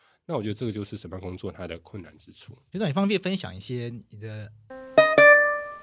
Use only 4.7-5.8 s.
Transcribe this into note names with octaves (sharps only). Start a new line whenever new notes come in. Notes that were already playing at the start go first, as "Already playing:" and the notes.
Already playing: C4
D#5
D5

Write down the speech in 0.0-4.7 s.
那我觉得这个就是审判工作它的困难之处。学长，你方便分享一些你的